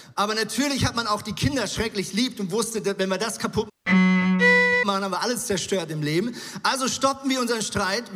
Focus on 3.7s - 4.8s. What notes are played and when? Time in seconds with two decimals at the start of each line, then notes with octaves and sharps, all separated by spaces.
3.87 F#3
4.40 B4